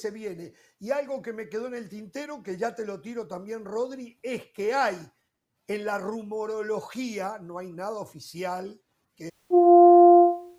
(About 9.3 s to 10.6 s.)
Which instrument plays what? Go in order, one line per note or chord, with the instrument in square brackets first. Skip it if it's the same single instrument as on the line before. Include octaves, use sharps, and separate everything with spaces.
[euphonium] F4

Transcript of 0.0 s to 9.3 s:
se viene. Y algo que me quedó en el tintero, que ya te lo tiro también, Rodri, es que hay en la rumorología, no hay nada oficial que